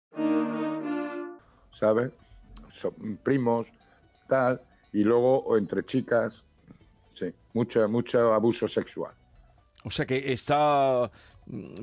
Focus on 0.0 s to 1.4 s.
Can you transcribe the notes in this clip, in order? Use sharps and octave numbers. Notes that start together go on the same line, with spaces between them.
D#3 A#3 D4 D#4
D#4
D4 F4